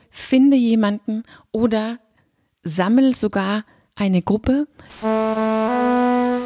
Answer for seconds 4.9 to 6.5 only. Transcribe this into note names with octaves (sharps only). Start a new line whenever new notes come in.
A3
A3
B3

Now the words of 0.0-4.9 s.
finde jemanden oder sammel sogar eine Gruppe,